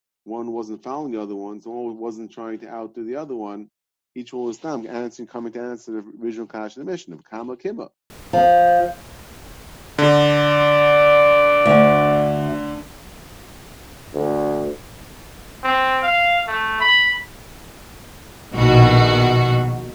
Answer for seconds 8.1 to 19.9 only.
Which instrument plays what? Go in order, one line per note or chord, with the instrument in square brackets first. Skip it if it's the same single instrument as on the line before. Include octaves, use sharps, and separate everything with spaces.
[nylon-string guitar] F3
[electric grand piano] D3 [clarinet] D5
[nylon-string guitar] D2
[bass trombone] D2
[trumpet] C4
F5
A3
B5
[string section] A#1 B2 D#3 F#4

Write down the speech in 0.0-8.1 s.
one wasn't following the other one, so one wasn't trying to outdo the other one. Each one was them answering, coming to answer the original Kash of the mission of Kama Kima.